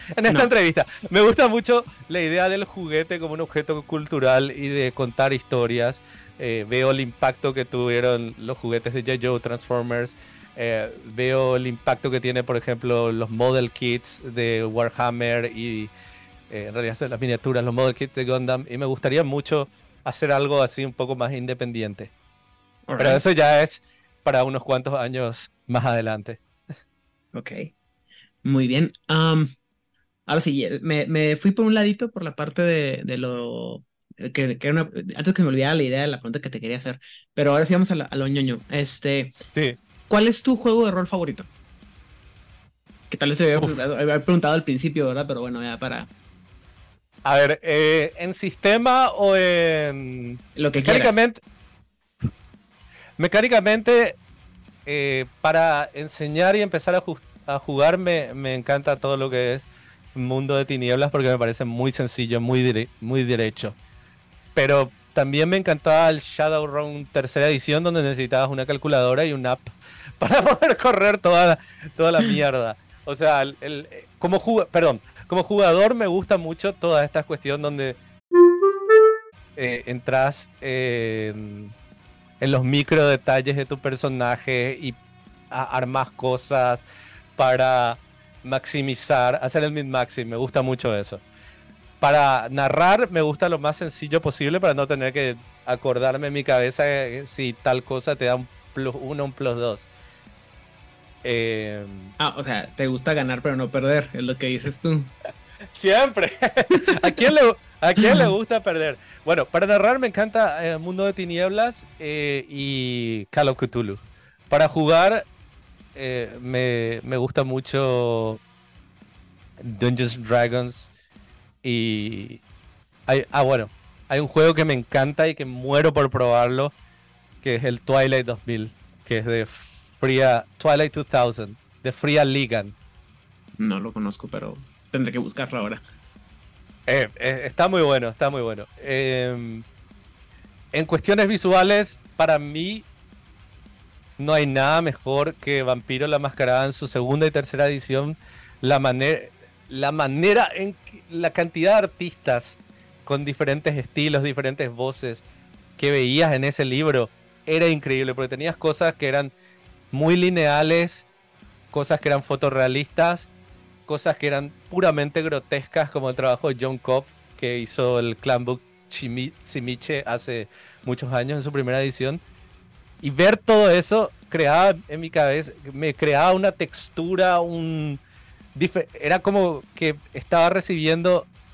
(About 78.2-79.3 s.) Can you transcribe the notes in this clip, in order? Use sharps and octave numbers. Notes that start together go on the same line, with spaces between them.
F4
G4
A4